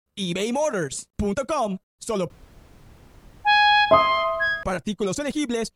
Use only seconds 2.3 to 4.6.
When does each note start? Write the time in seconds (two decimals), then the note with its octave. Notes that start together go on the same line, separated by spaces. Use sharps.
3.45 G#5
3.91 E5 C6 D#6
4.40 G#6